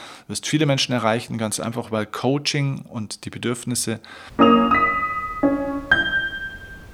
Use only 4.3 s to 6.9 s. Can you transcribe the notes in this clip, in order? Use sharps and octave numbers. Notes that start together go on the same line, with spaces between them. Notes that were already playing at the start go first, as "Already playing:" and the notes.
A#3 C#4 D#6 F7
D#6 B6
C#4
G6